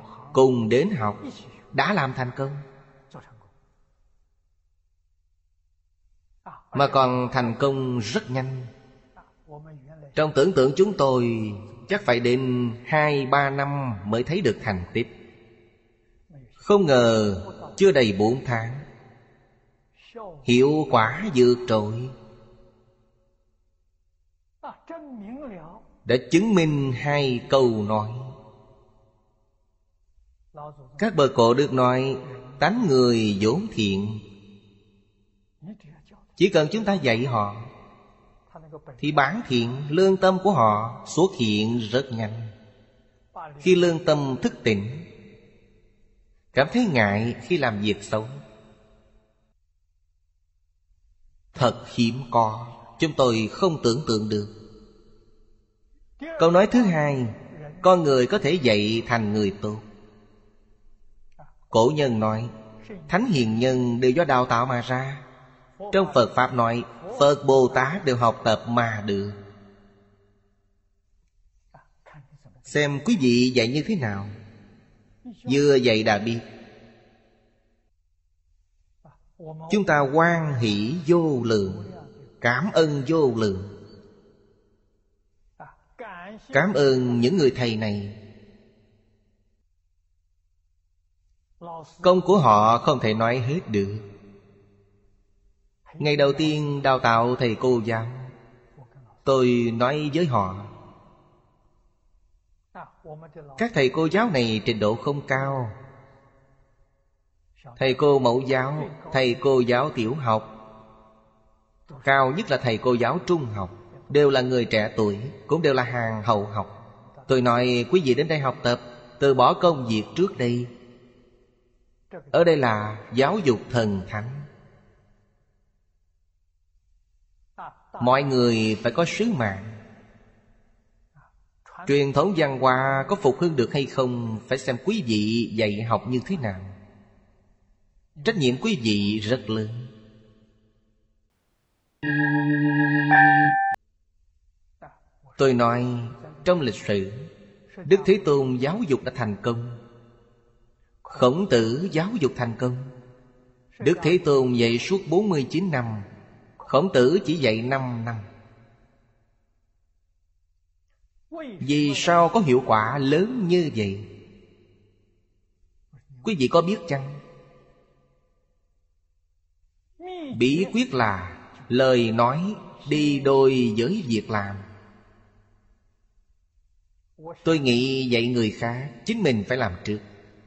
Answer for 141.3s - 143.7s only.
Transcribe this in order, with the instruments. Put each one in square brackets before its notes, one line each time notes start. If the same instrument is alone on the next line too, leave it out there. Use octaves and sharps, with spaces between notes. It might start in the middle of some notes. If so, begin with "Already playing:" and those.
[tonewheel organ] D3 G#5 A#5
[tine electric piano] G5 A6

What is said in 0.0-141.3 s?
Cùng đến học, Đã làm thành công. Mà còn thành công rất nhanh. Trong tưởng tượng chúng tôi, Chắc phải đến hai, ba năm mới thấy được thành tích. Không ngờ chưa đầy bốn tháng Hiệu quả vượt trội Đã chứng minh hai câu nói. Các bờ cổ được nói, Tánh người vốn thiện chỉ cần chúng ta dạy họ, thì bản thiện, lương tâm của họ xuất hiện rất nhanh. Khi lương tâm thức tỉnh, Cảm thấy ngại khi làm việc xấu. Thật hiếm có, Chúng tôi không tưởng tượng được. Câu nói thứ hai, Con người có thể dạy thành người tốt. Cổ nhân nói, Thánh hiền nhân đều do đào tạo mà ra. Trong Phật Pháp nói, Phật Bồ Tát đều học tập mà được Xem quý vị dạy như thế nào? Vừa dạy đã biết. Chúng ta quan hỷ vô lượng, Cảm ơn vô lượng. Cảm ơn những người thầy này. Công của họ không thể nói hết được. Ngày đầu tiên đào tạo thầy cô giáo, Tôi nói với họ, Các thầy cô giáo này trình độ không cao. Thầy cô mẫu giáo, Thầy cô giáo tiểu học, Cao nhất là thầy cô giáo trung học, Đều là người trẻ tuổi, Cũng đều là hàng hậu học. Tôi nói, quý vị đến đây học tập, Từ bỏ công việc trước đây. Ở đây là giáo dục thần thánh. Mọi người phải có sứ mạng. Truyền thống văn hóa có phục hưng được hay không phải xem quý vị dạy học như thế nào. Trách nhiệm quý vị rất lớn.